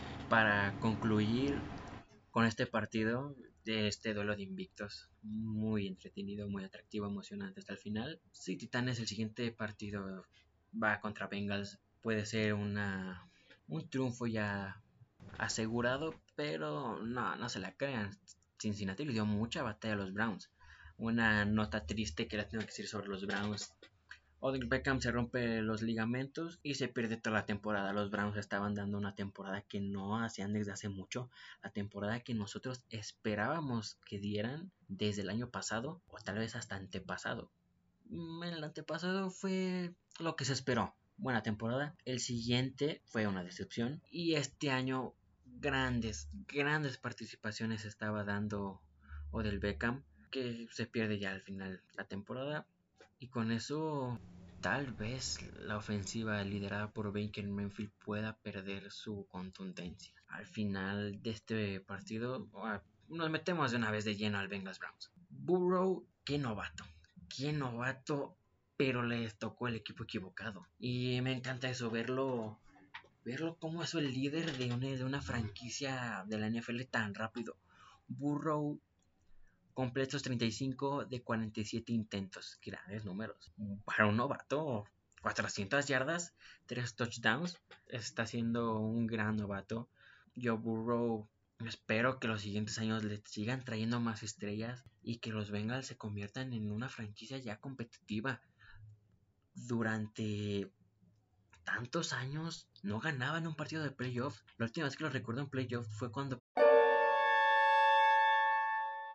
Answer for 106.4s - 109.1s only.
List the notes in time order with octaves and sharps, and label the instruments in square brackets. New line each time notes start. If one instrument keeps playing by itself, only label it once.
[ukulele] A#4 D5 F#5 [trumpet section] C#5 A5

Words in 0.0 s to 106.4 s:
Para concluir, con este partido, de este duelo de invictos. Muy entretenido, muy atractivo, emocionante hasta el final. Si Titanes el siguiente partido va contra Bengals, puede ser una, un triunfo ya asegurado, pero no, no se la crean. Cincinnati le dio mucha batalla a los Browns. Una nota triste que les tengo que decir sobre los Browns Odell Beckham se rompe los ligamentos y se pierde toda la temporada. Los Browns estaban dando una temporada que no hacían desde hace mucho. La temporada que nosotros esperábamos que dieran desde el año pasado o tal vez hasta antepasado. Mm, el antepasado fue lo que se esperó. Buena temporada. El siguiente fue una decepción. Y este año grandes, grandes participaciones estaba dando Odell Beckham. Que se pierde ya al final la temporada y con eso, tal vez la ofensiva liderada por Baker Mayfield pueda perder su contundencia. Al final de este partido, ah, nos metemos de una vez de lleno al Bengals Browns. Burrow, qué novato, qué novato, pero les tocó el equipo equivocado. Y me encanta eso, verlo verlo como es el líder de una, de una franquicia de la NFL tan rápido. Burrow completos 35 de 47 intentos. Grandes números. Para un novato, 400 yardas, 3 touchdowns. Está siendo un gran novato. Joe Burrow, espero que los siguientes años le sigan trayendo más estrellas y que los Bengals se conviertan en una franquicia ya competitiva. Durante tantos años no ganaban un partido de playoff. La última vez que lo recuerdo en playoff fue cuando